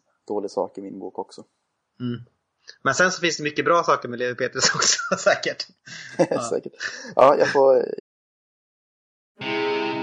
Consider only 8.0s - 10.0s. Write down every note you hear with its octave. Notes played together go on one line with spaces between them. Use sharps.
C3 G#3 E4